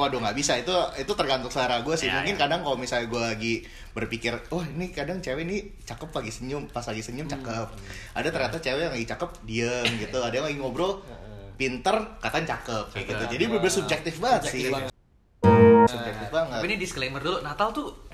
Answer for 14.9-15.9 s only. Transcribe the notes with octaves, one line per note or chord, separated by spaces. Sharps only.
A2 A#4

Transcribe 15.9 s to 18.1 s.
Subjektif banget. Tapi ini disclaimer dulu, Natal tuh